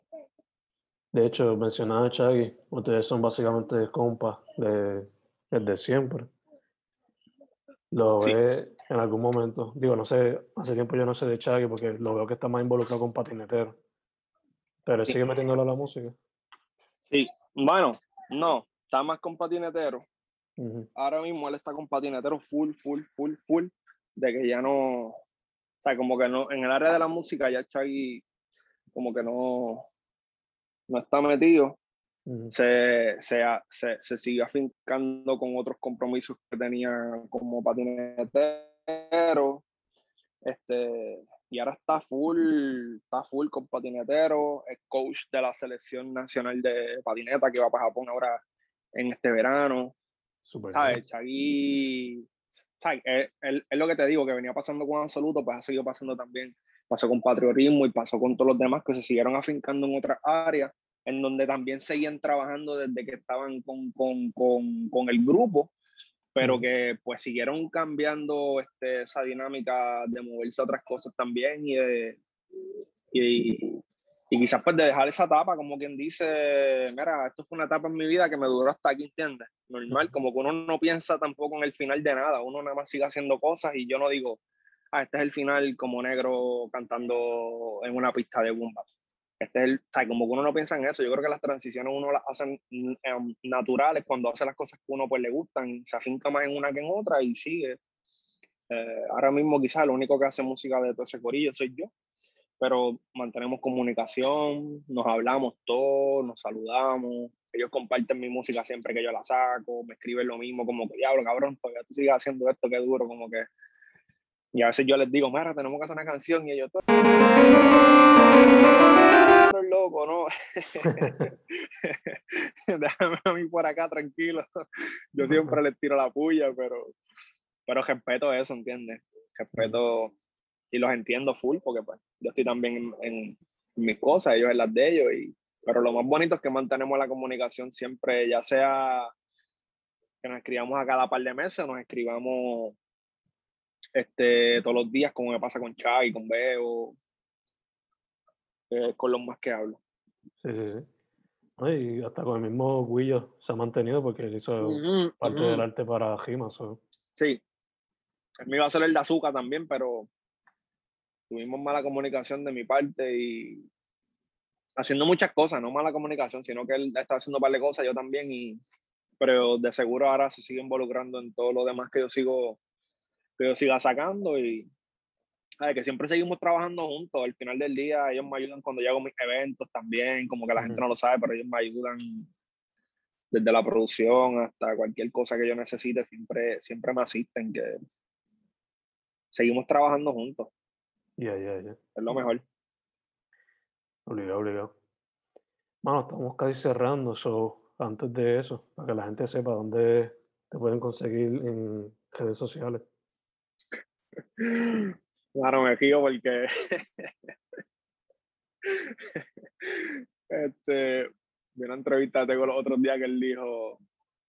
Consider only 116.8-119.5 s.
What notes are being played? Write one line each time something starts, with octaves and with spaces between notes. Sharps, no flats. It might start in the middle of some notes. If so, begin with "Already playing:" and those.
G#3 A#3
G#3 A#3
A#3 C4
B3 C#4
D4
C#4
C4 D4
A#3 C4
B3 C#4
B3 C#4
C#4
C4 D4
D4 E4
E4 F#4
F4 G4
F4 G4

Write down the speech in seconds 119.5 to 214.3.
eres loco, ¿no? Déjame a mí por acá, tranquilo. Yo siempre les tiro la puya, pero, pero respeto eso, ¿entiendes? Respeto y los entiendo full, porque pues yo estoy también en, en mis cosas, ellos en las de ellos, y, pero lo más bonito es que mantenemos la comunicación siempre, ya sea que nos escribamos a cada par de meses, nos escribamos este, todos los días, como me pasa con Chai, con Beo, eh, con los más que hablo. Sí, sí, sí. Y hasta con el mismo Guillo se ha mantenido porque él hizo parte del arte para Jima. Sí. Él me iba a hacer el de azúcar también, pero tuvimos mala comunicación de mi parte y haciendo muchas cosas, no mala comunicación, sino que él está haciendo un par de cosas, yo también, y pero de seguro ahora se sigue involucrando en todo lo demás que yo sigo, que yo siga sacando y que siempre seguimos trabajando juntos. Al final del día ellos me ayudan cuando llego a mis eventos también, como que la gente no lo sabe, pero ellos me ayudan desde la producción hasta cualquier cosa que yo necesite, siempre, siempre me asisten, que seguimos trabajando juntos. Ya, ya, ya. Es lo mejor. Obligado, obligado. Bueno, estamos casi cerrando, so antes de eso, para que la gente sepa dónde te pueden conseguir en redes sociales. Claro, me río porque este, vi una entrevista tengo los otros días que él dijo